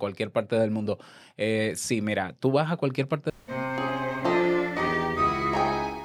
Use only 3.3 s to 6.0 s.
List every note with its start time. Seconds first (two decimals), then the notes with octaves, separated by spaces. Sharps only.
3.48 C3 C5
3.78 C#4 G#4
4.25 F3 D4 F4 A4 D#5
4.77 E2 D#3 G4 D#5 D6
5.17 C#2 E4 F#4 D#6
5.53 D#4 G#4 G5 G#5